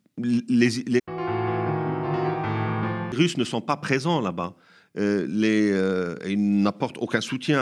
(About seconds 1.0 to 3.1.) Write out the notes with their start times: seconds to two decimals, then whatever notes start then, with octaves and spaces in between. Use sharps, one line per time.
1.07 E3 F#4
1.18 F4
1.27 A2 F#4
1.47 E3
1.66 D#3
1.86 C3
2.03 D#3 F4
2.14 F#4
2.24 E3 G4
2.44 A2
2.63 E3
2.83 F3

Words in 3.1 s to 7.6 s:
Russes ne sont pas présents là-bas. les, ils n'apportent aucun soutien